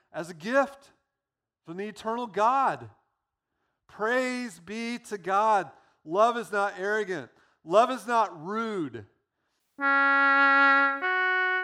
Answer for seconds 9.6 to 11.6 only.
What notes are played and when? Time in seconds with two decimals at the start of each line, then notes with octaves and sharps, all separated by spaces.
9.81 C#4
11.02 F#4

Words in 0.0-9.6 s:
as a gift from the eternal God. Praise be to God. Love is not arrogant. Love is not rude.